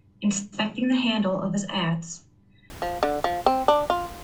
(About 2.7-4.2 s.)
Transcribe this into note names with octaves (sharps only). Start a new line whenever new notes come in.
F3
D3
F3
C4
D4
F4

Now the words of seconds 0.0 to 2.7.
inspecting the handle of his adze,